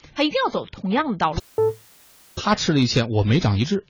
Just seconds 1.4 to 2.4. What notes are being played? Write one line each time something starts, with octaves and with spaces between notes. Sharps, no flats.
A2 A4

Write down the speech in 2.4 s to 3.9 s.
他吃了一堑，我没长一智。